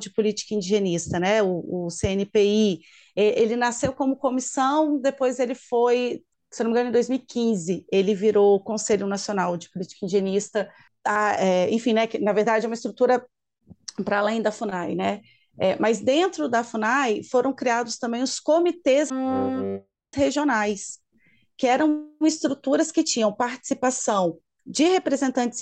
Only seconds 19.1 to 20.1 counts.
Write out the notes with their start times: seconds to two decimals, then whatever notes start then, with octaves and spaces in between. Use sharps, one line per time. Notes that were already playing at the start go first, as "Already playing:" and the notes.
Already playing: C4
19.26 G2
19.51 G2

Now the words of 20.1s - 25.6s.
regionais, que eram estruturas que tinham participação de representantes